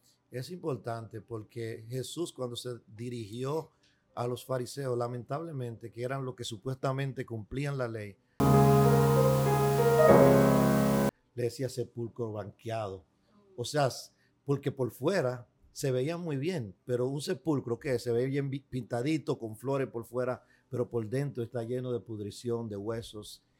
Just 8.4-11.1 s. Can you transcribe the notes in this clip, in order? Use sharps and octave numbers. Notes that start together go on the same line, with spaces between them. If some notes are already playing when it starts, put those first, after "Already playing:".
Already playing: D#2 C#3 G#3
G#4
A#4
C5
G#4
A#4
D#5
C#2 C3 F3 G#3 C#5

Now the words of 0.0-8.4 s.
es importante porque Jesús cuando se dirigió a los fariseos, lamentablemente, que eran los que supuestamente cumplían la ley,